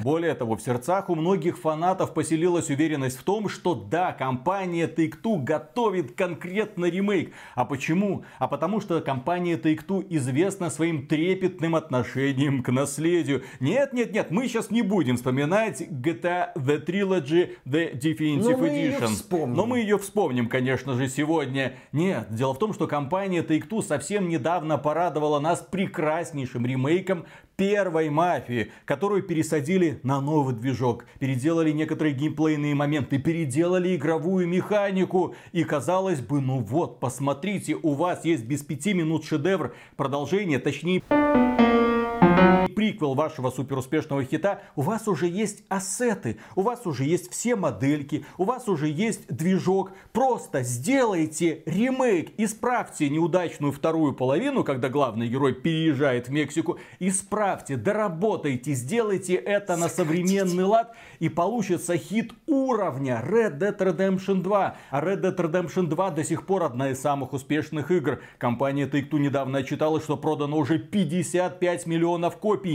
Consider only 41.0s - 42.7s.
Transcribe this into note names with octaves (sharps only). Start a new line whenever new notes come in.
D4
B3
A#3
F3
F#3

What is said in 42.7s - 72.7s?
приквел вашего суперуспешного хита, у вас уже есть ассеты, у вас уже есть все модельки, у вас уже есть движок. Просто сделайте ремейк, исправьте неудачную вторую половину, когда главный герой переезжает в Мексику, исправьте, доработайте, сделайте сделайте это на современный лад и получится хит уровня Red Dead Redemption 2. А Red Dead Redemption 2 до сих пор одна из самых успешных игр. Компания Take-Two недавно отчиталась, что продано уже 55 миллионов копий.